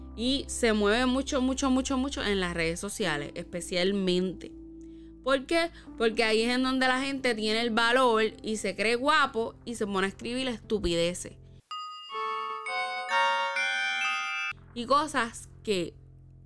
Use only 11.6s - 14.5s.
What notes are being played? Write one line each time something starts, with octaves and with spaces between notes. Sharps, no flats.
D#6
A4 C#6
C5 F#5 C#7
C#5 A#5 F6 G6 A6
G5 F#6 C7 D7
D#6 E7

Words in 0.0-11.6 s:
y se mueve mucho, mucho, mucho, mucho en las redes sociales, especialmente. ¿Por qué? Porque ahí es en donde la gente tiene el valor y se cree guapo y se pone a escribir estupideces